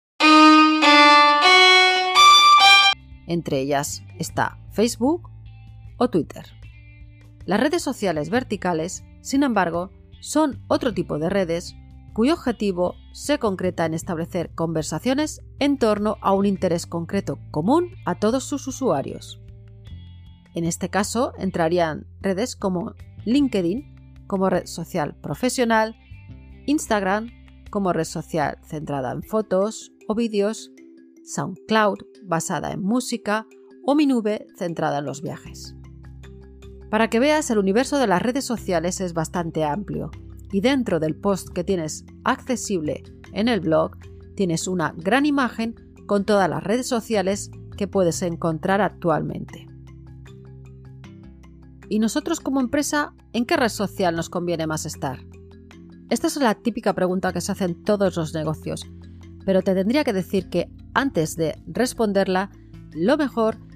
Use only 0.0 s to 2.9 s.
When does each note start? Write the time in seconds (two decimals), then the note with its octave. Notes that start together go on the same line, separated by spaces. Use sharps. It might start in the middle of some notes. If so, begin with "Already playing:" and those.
0.20 D#4
0.82 D4
1.42 F#4
2.15 D6
2.59 G5